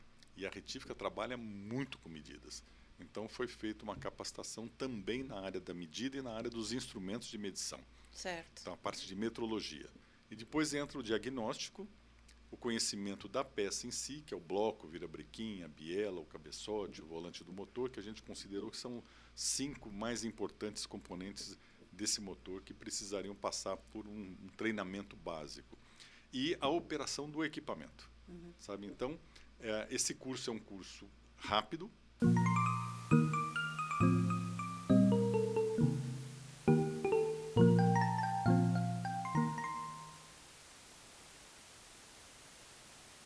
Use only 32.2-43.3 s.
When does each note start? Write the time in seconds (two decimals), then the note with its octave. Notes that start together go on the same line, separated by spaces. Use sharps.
32.22 A#2 F3 A#3
32.37 A#5
32.46 C6
32.56 D6
32.66 D#6
33.11 D#3 A#3 D#6
33.33 D6
33.56 F6
33.79 D#6
33.91 D6
34.00 A2 F3 C4 D#6
34.30 D#6
34.59 D6
34.90 A#2 G3 C4 D#5
35.12 A#4
35.34 A4
35.56 A4
35.78 C3 D#3 A#3
36.68 D#3 A#3 G4
37.05 G4
37.12 A4
37.56 A#2 F3 A#3 A#4
37.79 G5
37.96 A#5
38.01 A5
38.18 A5
38.23 G5
38.46 A#2 F3 C4 F5
38.75 F5
39.05 G5
39.25 C6
39.35 D#3 A#3 A#5
39.58 A#5
39.64 C6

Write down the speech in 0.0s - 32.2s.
E a retífica trabalha muito com medidas. Então foi feita uma capacitação também na área da medida e na área dos instrumentos de medição. Certo. Então a parte de metrologia. E depois entra o diagnóstico, o conhecimento da peça em si, que é o bloco, virabrequim, a biela, o cabeçote, o volante do motor, que a gente considerou que são cinco mais importantes componentes desse motor que precisariam passar por um, um treinamento básico e a operação do equipamento, uhum. sabe? Então, é, esse curso é um curso rápido,